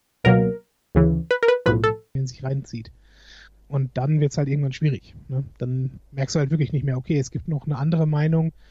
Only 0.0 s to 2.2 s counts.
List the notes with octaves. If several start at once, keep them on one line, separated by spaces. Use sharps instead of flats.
C#2 B2 F#3 A#3 A#4
D2 C#3 E3
B4
A#4
B4
B1 A2 F3 B4
A4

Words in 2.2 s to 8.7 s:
in sich reinzieht. Und dann wird's halt irgendwann schwierig. Ne? Dann merkst du halt wirklich nicht mehr, okay, es gibt noch eine andere Meinung